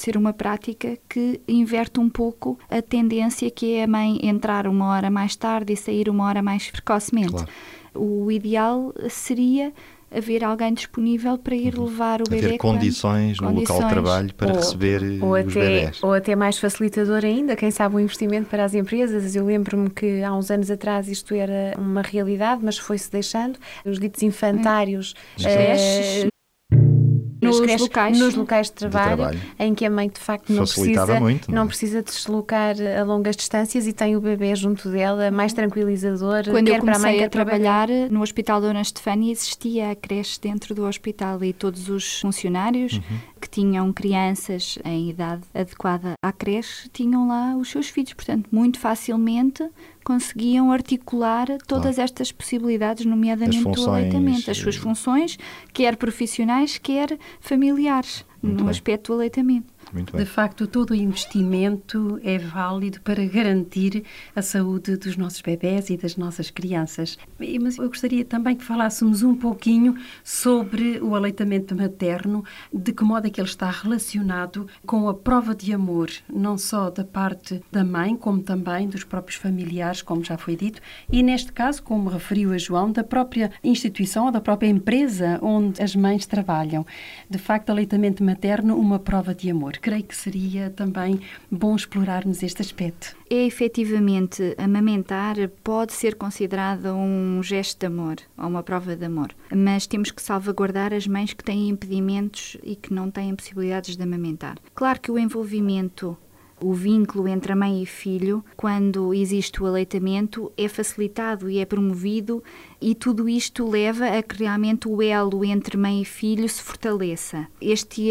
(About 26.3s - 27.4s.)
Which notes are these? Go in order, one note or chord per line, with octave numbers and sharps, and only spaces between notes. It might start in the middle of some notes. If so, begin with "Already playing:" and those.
A#2 D3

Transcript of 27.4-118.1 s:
nos, creches, locais, nos locais de trabalho, de trabalho, em que a mãe de facto não precisa, muito, não? não? precisa deslocar a longas distâncias e tem o bebê junto dela, mais tranquilizador. Quando eu comecei a, a trabalhar no Hospital Dona Estefânia existia a creche dentro do hospital e todos os funcionários uhum. que tinham crianças em idade adequada à creche tinham lá os seus filhos. Portanto, muito facilmente conseguiam articular todas claro. estas possibilidades, nomeadamente funções, do aleitamento, as suas funções, quer profissionais, quer familiares, no bem. aspecto do aleitamento. De facto, todo o investimento é válido para garantir a saúde dos nossos bebés e das nossas crianças. Mas eu gostaria também que falássemos um pouquinho sobre o aleitamento materno, de que modo é que ele está relacionado com a prova de amor, não só da parte da mãe, como também dos próprios familiares, como já foi dito, e neste caso, como referiu a João, da própria instituição ou da própria empresa onde as mães trabalham. De facto, aleitamento materno, uma prova de amor creio que seria também bom explorarmos este aspecto. É efetivamente amamentar pode ser considerado um gesto de amor ou uma prova de amor, mas temos que salvaguardar as mães que têm impedimentos e que não têm possibilidades de amamentar. Claro que o envolvimento o vínculo entre a mãe e filho, quando existe o aleitamento, é facilitado e é promovido, e tudo isto leva a que realmente o elo entre mãe e filho se fortaleça. Este